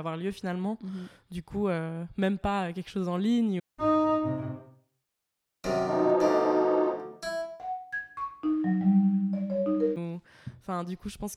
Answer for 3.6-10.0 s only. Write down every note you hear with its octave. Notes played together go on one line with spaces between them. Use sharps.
D#4
C3
F#2 C3 D#3
B2 F3 D#4
D2 D3
E4
F#5
G#6
C#6
D#4
F#3
G3
D5
C#5
D#4
A#4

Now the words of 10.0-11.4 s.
ou, enfin, du coup, je pense